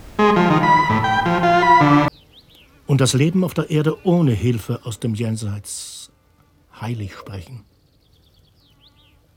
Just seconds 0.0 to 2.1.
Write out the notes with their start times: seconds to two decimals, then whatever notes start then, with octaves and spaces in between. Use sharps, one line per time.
0.19 G#3
0.36 F3
0.50 D#3
0.63 B5
0.90 A2
1.04 G5
1.26 F3
1.43 F4
1.62 B5
1.80 D3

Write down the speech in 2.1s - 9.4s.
und das Leben auf der Erde ohne Hilfe aus dem Jenseits heilig sprechen.